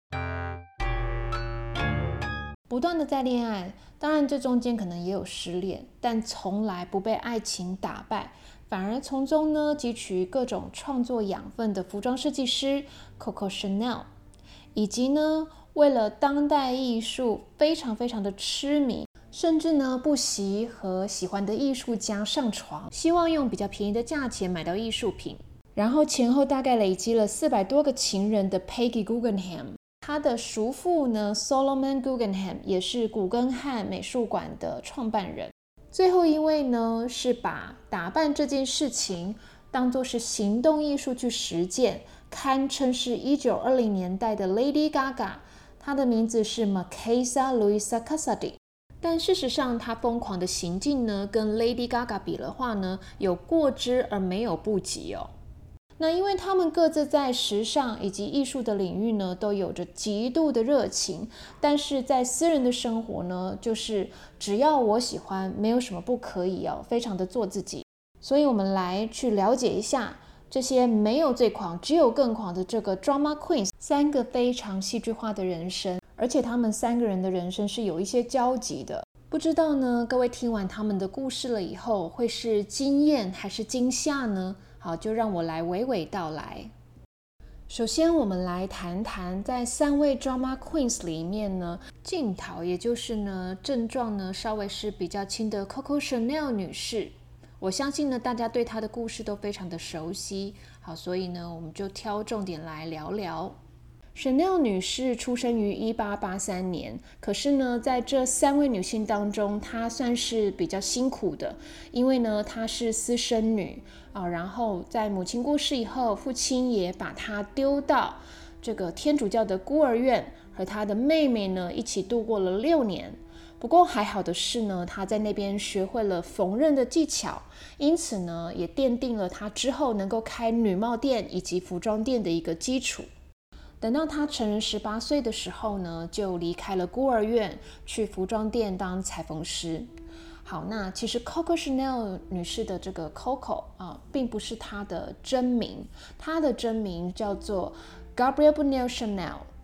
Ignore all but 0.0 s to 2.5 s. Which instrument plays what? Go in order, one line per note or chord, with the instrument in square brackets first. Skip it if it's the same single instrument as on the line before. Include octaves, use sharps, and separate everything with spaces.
[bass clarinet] F2 [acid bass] C3 [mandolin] G5
[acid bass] E1 [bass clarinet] A#2 [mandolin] G4 C#5
[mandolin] E6 F#6
[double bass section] D2 G#2 D3 [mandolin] G#4 C#5 F5
[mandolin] G#5 D#6